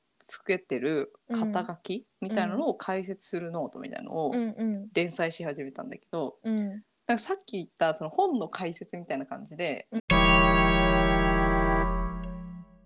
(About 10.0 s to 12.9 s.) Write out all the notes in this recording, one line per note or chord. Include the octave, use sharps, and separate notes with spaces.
E1 D#3 F3 G#3 E4 G4 C#5